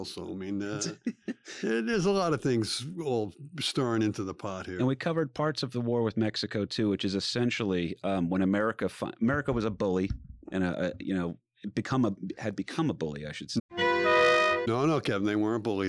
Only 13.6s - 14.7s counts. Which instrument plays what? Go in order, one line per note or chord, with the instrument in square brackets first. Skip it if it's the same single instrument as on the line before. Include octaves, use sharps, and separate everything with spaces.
[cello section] F4 G4 B4
[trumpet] D#5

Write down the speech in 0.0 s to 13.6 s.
So, I mean, uh, there's a lot of things all stirring into the pot here. And we covered parts of the war with Mexico too, which is essentially um, when America fi- America was a bully and a, a you know become a had become a bully, I should say.